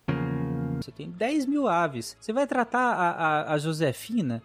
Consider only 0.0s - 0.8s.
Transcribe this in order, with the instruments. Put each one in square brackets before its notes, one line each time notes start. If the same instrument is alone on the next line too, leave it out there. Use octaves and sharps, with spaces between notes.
[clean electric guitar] E2 C#3 F3 A#3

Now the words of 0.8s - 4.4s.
Você tem 10 mil aves. Você vai tratar a, a, a, Josefina?